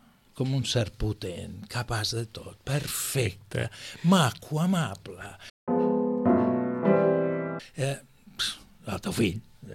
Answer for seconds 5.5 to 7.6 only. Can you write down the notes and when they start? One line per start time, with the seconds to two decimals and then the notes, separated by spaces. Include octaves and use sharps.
5.68 F3 G#3 B3
6.25 B2 F#3 A3 C#4 F4
6.83 E3 G3 C4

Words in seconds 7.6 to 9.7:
eh, pss, el teu fill,